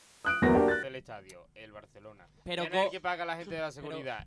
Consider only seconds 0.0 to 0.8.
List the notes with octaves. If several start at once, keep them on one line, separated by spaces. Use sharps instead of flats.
D#6 F#6 D7
G1 E2 F#3 A#3 B3 A#6
A#3 D4 F#4 G4
F#6 A6